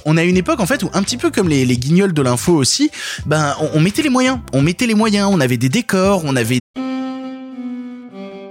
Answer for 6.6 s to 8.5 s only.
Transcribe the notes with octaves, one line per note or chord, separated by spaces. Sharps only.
C4
B3
G3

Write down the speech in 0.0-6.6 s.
On a une époque en fait où un petit peu comme les, les guignols de l'info aussi, ben on, mettait les moyens, on mettait les moyens, on avait des décors, on avait